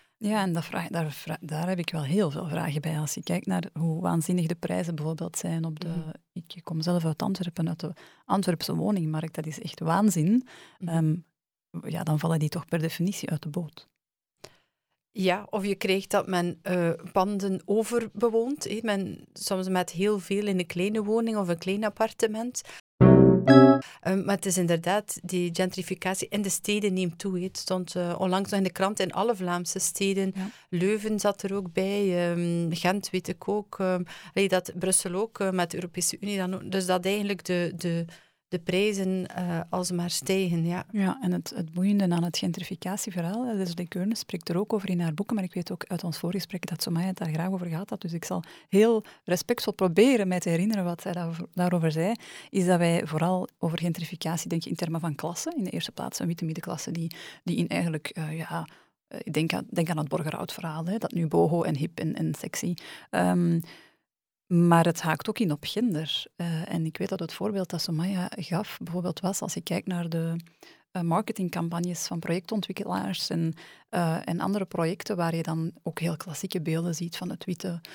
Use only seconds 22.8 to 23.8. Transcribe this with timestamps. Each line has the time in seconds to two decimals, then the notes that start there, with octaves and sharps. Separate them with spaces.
23.01 C2 C3 F#3 A3
23.48 C3 C#4 E5 E6 G#6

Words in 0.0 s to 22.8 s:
Ja, en dat vraag, daar, daar heb ik wel heel veel vragen bij. Als je kijkt naar hoe waanzinnig de prijzen bijvoorbeeld zijn op de... Mhm. Ik kom zelf uit Antwerpen, uit de Antwerpse woningmarkt. Dat is echt waanzin. Mhm. Ja, dan vallen die toch per definitie uit de boot. Ja, of je krijgt dat men eh, panden overbewoont. hè. Men, soms met heel veel in een kleine woning of een klein appartement.